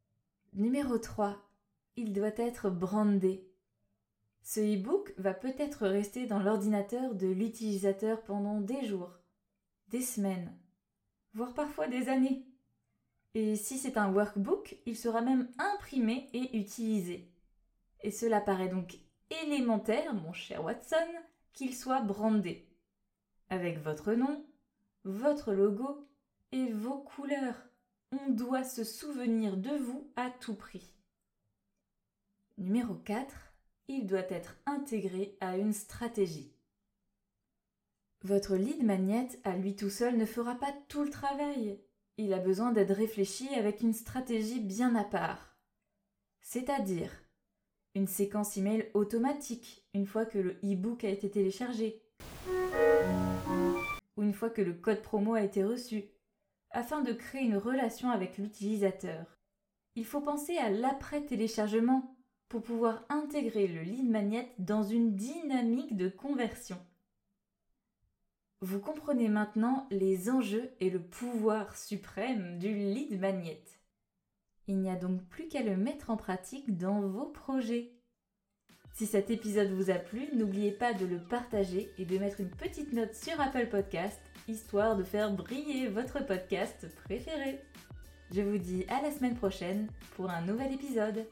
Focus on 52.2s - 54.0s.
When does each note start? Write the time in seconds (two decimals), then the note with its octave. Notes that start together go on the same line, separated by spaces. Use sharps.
52.45 F#4
52.72 C#4 D4 A#4 B4 C#5 D#5
53.00 F#2 B2 F#3
53.43 F#3 C#4 D#4 F4
53.75 D6